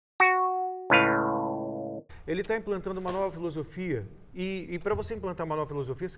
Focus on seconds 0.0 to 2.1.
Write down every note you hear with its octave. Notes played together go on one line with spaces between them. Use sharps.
F#4
C#2 A2 B4 F5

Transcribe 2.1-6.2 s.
Ele está implantando uma nova filosofia e, e para você implantar uma nova filosofia, você